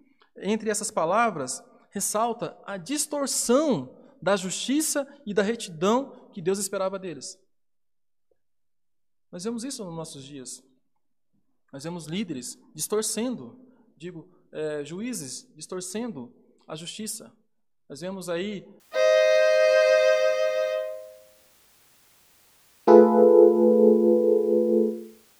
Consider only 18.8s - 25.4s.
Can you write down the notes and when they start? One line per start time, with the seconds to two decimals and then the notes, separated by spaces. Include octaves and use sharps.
18.94 C5 D#5
22.87 A3 F4 G#4 A4 B4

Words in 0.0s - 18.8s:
entre essas palavras ressalta a distorção da justiça e da retidão que Deus esperava deles. Nós vemos isso nos nossos dias. Nós vemos líderes distorcendo, digo, é, juízes distorcendo a justiça. Nós vemos aí